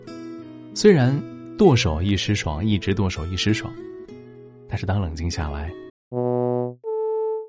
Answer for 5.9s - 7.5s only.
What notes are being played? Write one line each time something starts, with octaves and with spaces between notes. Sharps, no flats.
B2
A4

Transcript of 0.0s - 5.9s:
虽然剁手一时爽，一直剁手一时爽，但是当冷静下来，